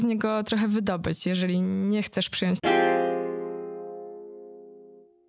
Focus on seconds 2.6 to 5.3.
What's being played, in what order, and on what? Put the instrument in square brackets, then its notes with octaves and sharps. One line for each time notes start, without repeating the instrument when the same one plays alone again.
[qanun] F3 G#3 C4 G4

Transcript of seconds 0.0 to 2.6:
niego trochę wydobyć, jeżeli nie chcesz przyjąć